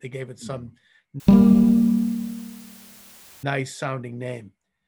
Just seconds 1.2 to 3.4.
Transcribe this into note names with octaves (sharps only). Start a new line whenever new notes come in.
G3 G#3 A#3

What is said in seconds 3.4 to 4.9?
nice sounding name.